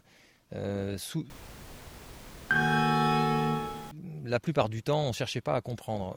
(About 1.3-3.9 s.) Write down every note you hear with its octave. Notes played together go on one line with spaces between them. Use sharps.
D#3 A#3 F#4 A4 G#5 G6